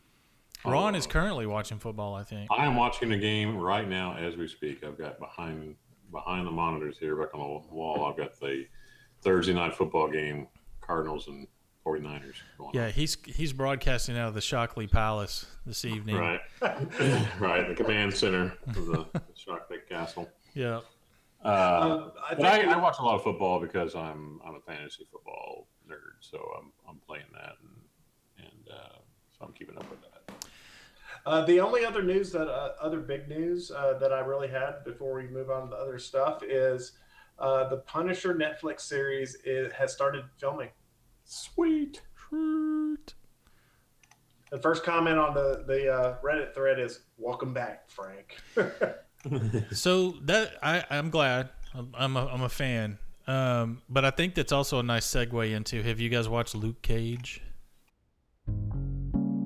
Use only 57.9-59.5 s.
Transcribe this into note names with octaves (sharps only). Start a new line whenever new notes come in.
E1 G#2
F#1 C#3
C#3 G3 A#3 C#4